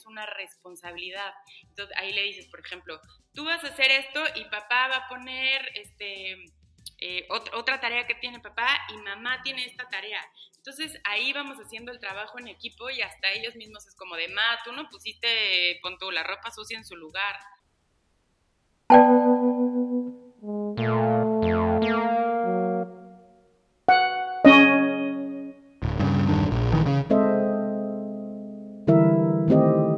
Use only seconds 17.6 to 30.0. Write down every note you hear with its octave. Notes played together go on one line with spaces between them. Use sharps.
B3 B4 D5 G5 A5
G#3
A#2 A3
F2
A#3
F#3
F#5
C#4 D#5
D1
G2 C#3
E1 G2 D#3 D4
A#1
A1 D#3 E3
C#3
G#3 C4 A4 C5 D#5 E5
D3 E3 G3 E4 A#4 E5
D#3 A3 C4 G4 D#5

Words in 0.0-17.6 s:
una responsabilidad. Entonces ahí le dices, por ejemplo, tú vas a hacer esto y papá va a poner este, eh, otra, tarea que tiene papá y mamá tiene esta tarea. Entonces ahí vamos haciendo el trabajo en equipo y hasta ellos mismos es como de, ma, tú no pusiste, pon la ropa sucia en su lugar.